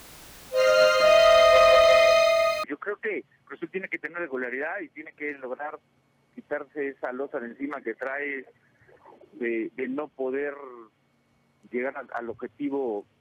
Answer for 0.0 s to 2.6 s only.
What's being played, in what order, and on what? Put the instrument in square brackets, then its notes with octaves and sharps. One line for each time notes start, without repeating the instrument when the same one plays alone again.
[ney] C5 [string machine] D#5 F6 C7
[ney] C5 [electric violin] D#5 [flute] E5 [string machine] D#6 C7